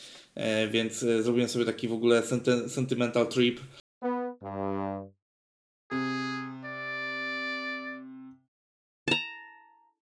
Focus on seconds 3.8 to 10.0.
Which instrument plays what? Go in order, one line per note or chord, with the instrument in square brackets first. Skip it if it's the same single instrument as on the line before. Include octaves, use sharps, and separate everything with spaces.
[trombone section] B3
G2
[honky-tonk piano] C3 [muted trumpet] G#4
[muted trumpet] D5
[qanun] A5 A#5